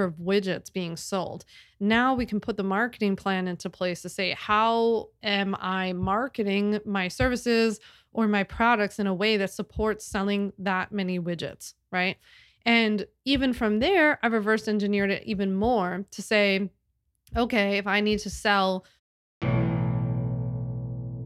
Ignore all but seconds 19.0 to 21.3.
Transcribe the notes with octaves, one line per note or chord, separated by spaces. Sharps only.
B1 A2 E3